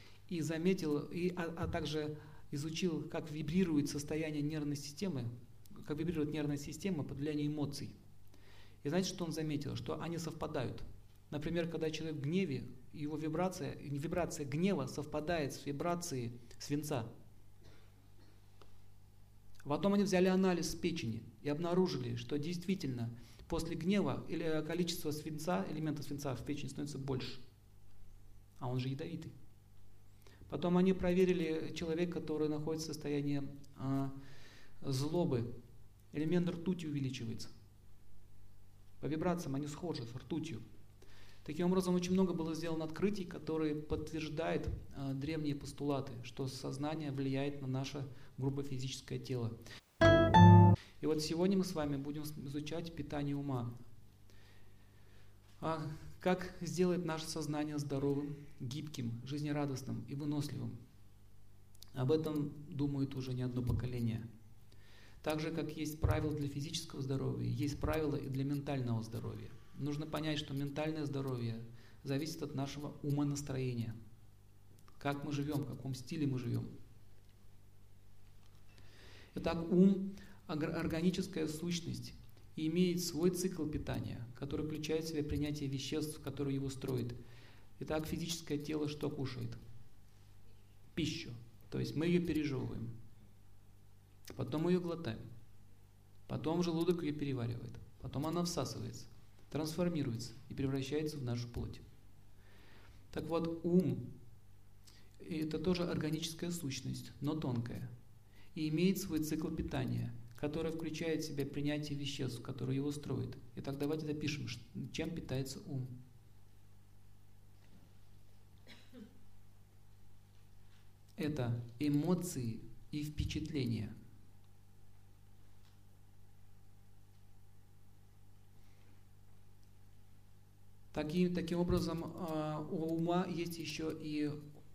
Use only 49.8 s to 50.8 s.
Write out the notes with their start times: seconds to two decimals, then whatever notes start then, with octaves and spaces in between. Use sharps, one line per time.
50.01 G1 E4 E5
50.34 G#1 F3 A5